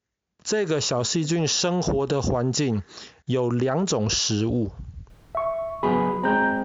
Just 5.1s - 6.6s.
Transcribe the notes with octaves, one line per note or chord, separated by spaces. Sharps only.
E5 C#6
F#3 B3 G#4 B5
G#3 C4 A#5 G6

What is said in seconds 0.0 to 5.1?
这个小细菌生活的环境有两种食物，